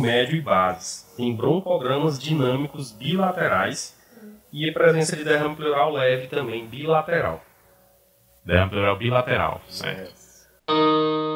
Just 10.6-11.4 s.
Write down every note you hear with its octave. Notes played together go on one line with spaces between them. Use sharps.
D#3 D#4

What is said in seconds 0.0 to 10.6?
médio e bases. Tem broncogramas dinâmicos bilaterais e a presença de derrame pleural leve também bilateral. Derrame pleural bilateral, certo?